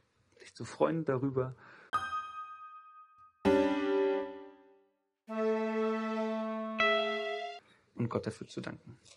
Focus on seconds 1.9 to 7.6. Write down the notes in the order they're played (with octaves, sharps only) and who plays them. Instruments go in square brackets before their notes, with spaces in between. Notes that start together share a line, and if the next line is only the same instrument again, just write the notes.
[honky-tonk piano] D#6 G6
G3 C#4 D4
[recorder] A3 [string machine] A4 E5
[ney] G#4 [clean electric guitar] E5 [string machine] F5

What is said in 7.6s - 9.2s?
und Gott dafür zu danken.